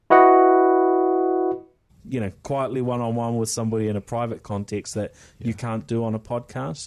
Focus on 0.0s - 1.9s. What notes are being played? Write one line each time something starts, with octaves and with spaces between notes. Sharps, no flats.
E4 F#4 B4 D#5 F#5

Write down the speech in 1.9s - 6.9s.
You know, quietly one on one with somebody in a private context that you can't do on a podcast.